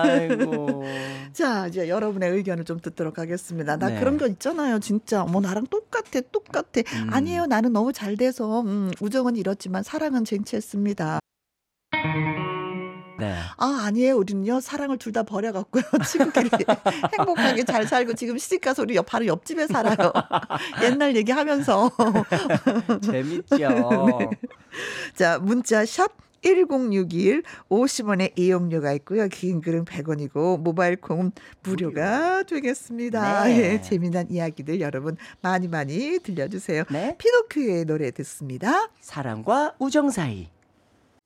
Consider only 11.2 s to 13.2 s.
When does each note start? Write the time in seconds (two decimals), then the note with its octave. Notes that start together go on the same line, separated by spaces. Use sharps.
11.93 D#4
12.04 D#3
12.15 D#3
12.26 D#3
12.37 F#3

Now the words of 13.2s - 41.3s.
네. 아, 아니에요, 우리는요, 사랑을 둘 다 버려갖고요. 친구끼리 행복하게 잘 살고, 지금 시집가서 우리 옆, 바로 옆집에 살아요. 옛날 얘기하면 서. 재밌죠. 네. 자, 문자 샵 1061 50원의 이용료가 있고요. 긴 글은 100원이고 모바일 콩은 무료가 되겠습니다. 네. 예, 재미난 이야기들 여러분 많이 많이 들려주세요. 네. 피노키오의 노래 듣습니다. 사랑과 우정 사이.